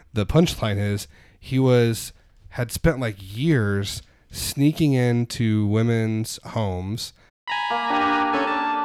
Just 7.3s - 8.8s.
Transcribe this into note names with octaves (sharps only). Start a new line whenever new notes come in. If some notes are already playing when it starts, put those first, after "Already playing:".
G#5 A#5 B5
A#3
D4 G4
C#4 A4 G#5
A5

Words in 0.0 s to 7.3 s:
the punchline is he was had spent like years sneaking into women's homes